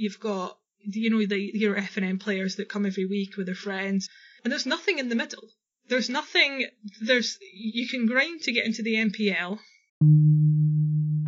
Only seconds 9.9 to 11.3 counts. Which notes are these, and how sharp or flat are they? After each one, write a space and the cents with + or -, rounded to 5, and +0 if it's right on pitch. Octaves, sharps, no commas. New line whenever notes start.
D#3 -40